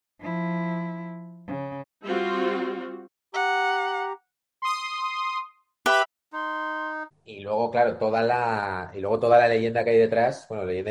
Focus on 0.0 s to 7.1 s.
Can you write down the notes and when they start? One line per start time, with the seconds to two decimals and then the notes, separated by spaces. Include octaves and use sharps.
0.20 F3 E4
1.47 C#3
2.06 G3 C4 F4 F#4
3.34 G4 F#5 A#5
4.62 C6 D#6
5.86 G4 B4 E5 B5
6.33 D#4 C6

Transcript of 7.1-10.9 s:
Y luego, claro, toda la, y luego toda la leyenda que hay detrás, bueno, leyenda